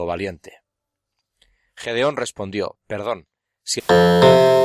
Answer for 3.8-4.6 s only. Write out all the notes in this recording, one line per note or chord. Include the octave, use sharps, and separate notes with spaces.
F2
C3